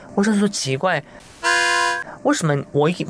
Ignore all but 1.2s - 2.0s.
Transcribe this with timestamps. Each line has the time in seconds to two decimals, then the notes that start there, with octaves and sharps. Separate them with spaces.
1.44 F4 B4 C6 G6 G#6